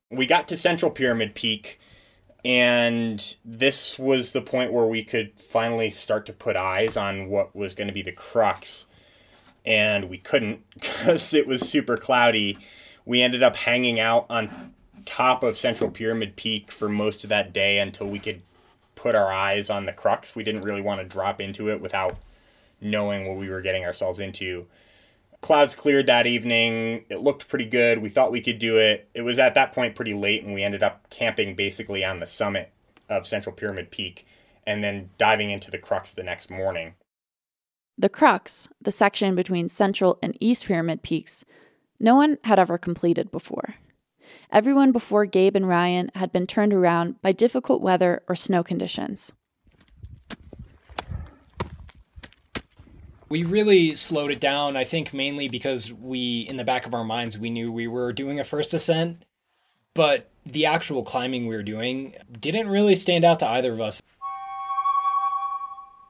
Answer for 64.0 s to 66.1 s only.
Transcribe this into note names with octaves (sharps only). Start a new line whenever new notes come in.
G5 C#6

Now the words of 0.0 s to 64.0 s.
we got to Central Pyramid Peak, and this was the point where we could finally start to put eyes on what was going to be the crux. And we couldn't because it was super cloudy. We ended up hanging out on top of Central Pyramid Peak for most of that day until we could put our eyes on the crux. We didn't really want to drop into it without knowing what we were getting ourselves into. Clouds cleared that evening. It looked pretty good. We thought we could do it. It was at that point pretty late, and we ended up camping basically on the summit of Central Pyramid Peak and then diving into the crux the next morning. The crux, the section between Central and East Pyramid Peaks, no one had ever completed before. Everyone before Gabe and Ryan had been turned around by difficult weather or snow conditions. We really slowed it down, I think mainly because we, in the back of our minds, we knew we were doing a first ascent, but the actual climbing we were doing didn't really stand out to either of us